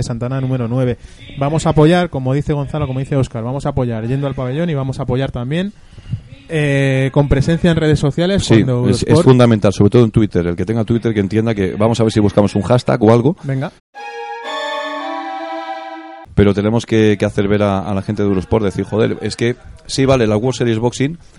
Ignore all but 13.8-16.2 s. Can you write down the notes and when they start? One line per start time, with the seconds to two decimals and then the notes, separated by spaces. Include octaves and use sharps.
13.95 A#4 G#5
14.44 D4 D#5 C#6 A6
14.98 E4 G5